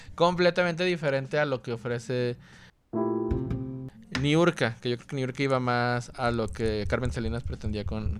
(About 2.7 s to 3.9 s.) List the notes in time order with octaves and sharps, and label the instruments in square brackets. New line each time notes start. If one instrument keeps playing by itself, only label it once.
[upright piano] A#2 A3 E4 G4
[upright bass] C3
C3